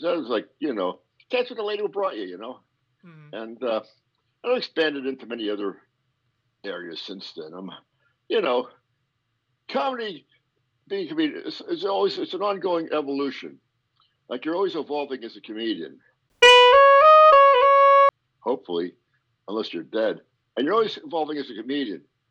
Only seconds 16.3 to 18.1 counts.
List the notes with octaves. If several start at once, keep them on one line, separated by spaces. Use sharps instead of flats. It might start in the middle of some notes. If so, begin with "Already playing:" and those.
B4
C#5
D#5
C#5
B4
C#5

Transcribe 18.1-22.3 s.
hopefully, unless you're dead, and you're always evolving as a comedian,